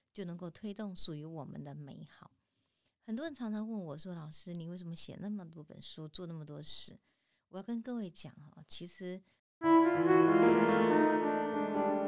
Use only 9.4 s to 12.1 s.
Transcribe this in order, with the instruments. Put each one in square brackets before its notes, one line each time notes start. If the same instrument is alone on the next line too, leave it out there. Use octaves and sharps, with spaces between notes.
[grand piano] D3 [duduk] E4
[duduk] F4
[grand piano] E3
[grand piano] E3 [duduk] F#4
[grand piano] G#3 [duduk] F4
[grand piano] A#3
A3
[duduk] F4
[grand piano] A3
[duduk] D#4
D4
[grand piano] G#3 [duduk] D4
[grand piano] G3 [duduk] D4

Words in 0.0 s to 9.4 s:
就能够推动属于我们的美好。很多人常常问我说：“老师，你为什么写那么多本书，做那么多事？”我要跟各位讲哈，其实